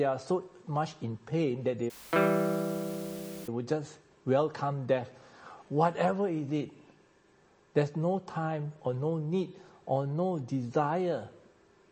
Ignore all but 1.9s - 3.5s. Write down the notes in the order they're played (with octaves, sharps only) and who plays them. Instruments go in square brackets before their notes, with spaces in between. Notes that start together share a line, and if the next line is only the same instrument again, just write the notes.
[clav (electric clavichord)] E3 G3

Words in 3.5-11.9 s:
will just welcome death. Whatever is it, there's no time or no need or no desire